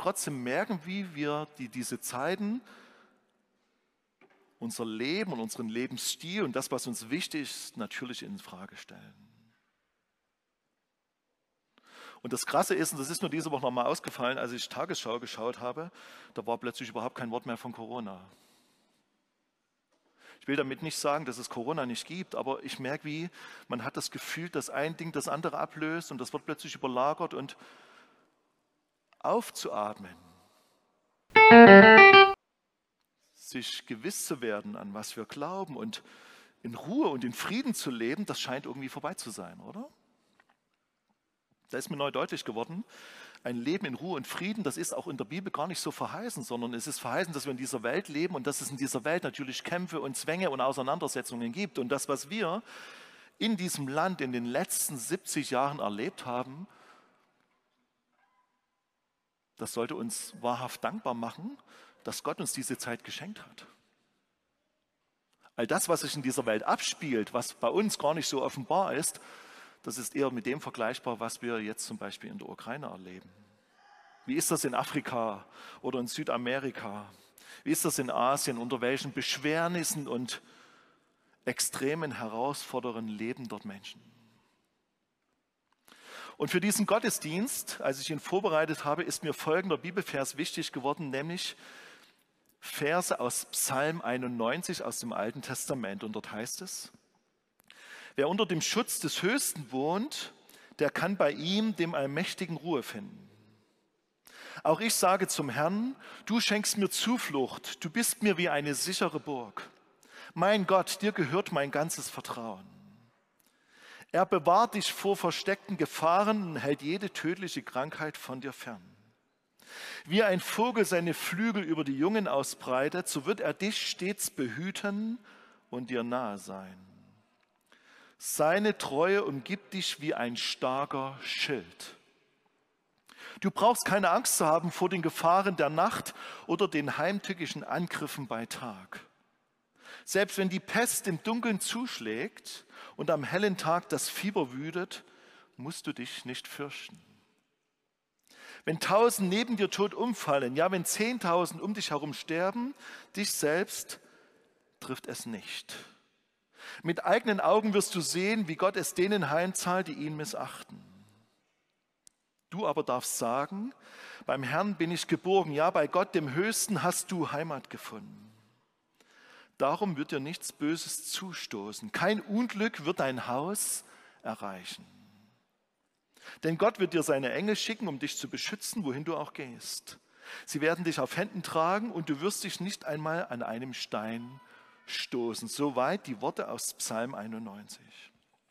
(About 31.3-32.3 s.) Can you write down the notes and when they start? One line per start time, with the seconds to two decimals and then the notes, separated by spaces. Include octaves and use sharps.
31.36 A4
31.51 A#3
31.67 G3
31.82 A3
31.97 G4
32.13 G4